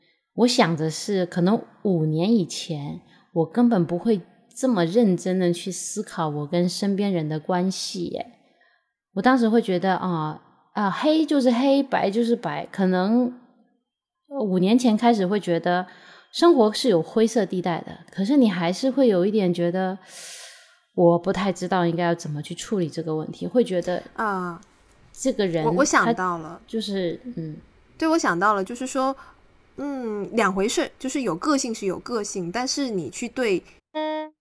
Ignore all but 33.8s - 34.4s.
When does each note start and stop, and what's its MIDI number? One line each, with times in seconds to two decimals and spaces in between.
33.95 34.23 63